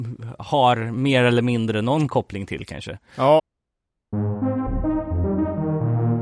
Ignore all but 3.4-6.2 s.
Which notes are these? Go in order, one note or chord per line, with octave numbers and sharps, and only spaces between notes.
G#2
C4
D#1
D#4
F2
G3
D#4
D#3
A#2